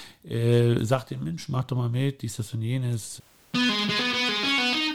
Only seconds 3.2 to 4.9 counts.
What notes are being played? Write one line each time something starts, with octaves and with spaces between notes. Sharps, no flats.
B3
G#3
G#3
B3
B3
G#3
C#4
B3
D#4